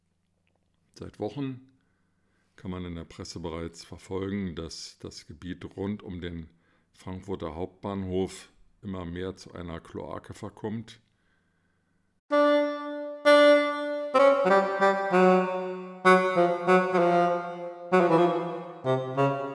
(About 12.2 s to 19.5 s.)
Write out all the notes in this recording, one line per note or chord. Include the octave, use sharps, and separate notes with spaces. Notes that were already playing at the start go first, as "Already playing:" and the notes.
D4
D4
C4
C#4
F#3
G3
G3
F#3
F#3
F3
F#3
F#3
F3
F#3
F3
E3
F3
C3
C#3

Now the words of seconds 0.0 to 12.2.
Seit Wochen kann man in der Presse bereits verfolgen, dass das Gebiet rund um den Frankfurter Hauptbahnhof immer mehr zu einer Kloake verkommt.